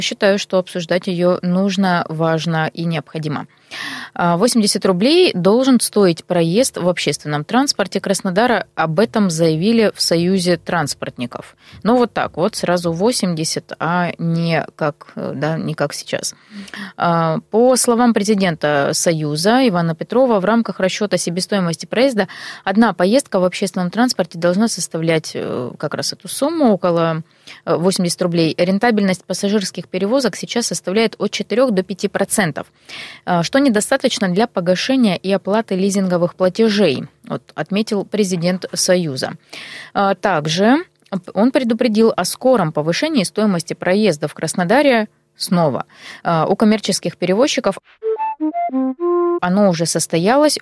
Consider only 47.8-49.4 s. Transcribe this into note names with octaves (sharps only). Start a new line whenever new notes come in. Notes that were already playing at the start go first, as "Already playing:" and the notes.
A4
A5
D#4
F5
C4
F4